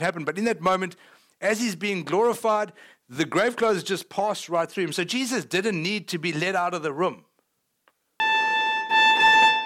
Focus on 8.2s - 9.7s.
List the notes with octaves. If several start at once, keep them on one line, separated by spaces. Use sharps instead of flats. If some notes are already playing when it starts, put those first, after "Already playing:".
Already playing: A5
A5
A5